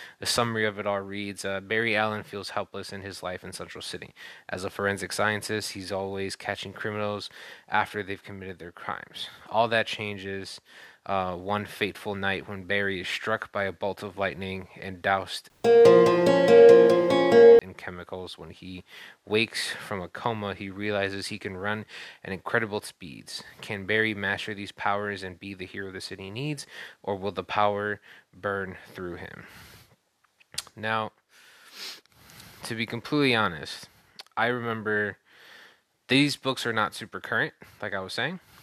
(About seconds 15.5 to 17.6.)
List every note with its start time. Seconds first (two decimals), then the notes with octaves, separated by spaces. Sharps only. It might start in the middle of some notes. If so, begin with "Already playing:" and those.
15.64 A#3
15.85 F3
16.06 F3
16.26 C#4
16.48 A#3
16.69 F3
16.90 F3
17.10 C#4
17.32 A#3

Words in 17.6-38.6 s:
in chemicals. When he wakes from a coma, he realizes he can run at incredible speeds. Can Barry master these powers and be the hero the city needs, or will the power burn through him? Now, to be completely honest, I remember these books are not super current, like I was saying,